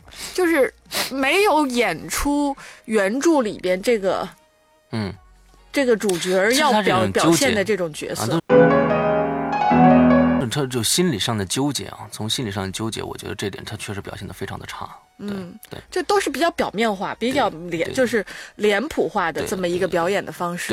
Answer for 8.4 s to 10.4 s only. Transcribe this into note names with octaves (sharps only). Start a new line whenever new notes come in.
D#2 C#3 E3 G#3 B4
C#5
D#5
G#5
F#5
E1 E2 B2 E5
C#5
D#5
C#5